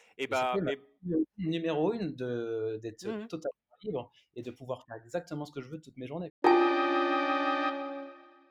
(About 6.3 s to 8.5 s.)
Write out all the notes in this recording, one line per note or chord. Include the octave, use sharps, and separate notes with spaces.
C#4 D4 F4 D#5 G5 G#5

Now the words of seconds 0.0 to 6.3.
Et, bah, numéro une d'être mmh totalement libre et de pouvoir faire exactement ce que je veux toutes mes journées.